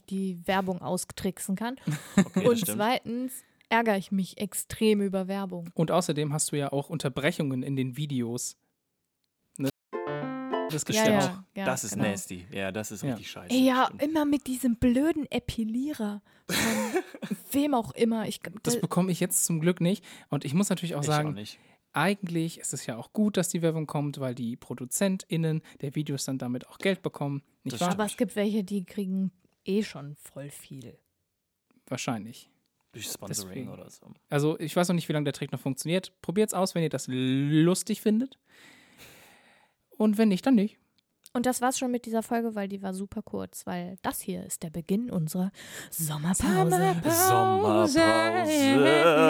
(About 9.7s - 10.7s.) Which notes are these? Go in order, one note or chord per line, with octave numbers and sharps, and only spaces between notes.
F4 A4 C5
D3
C4
F4 A4 E5 B5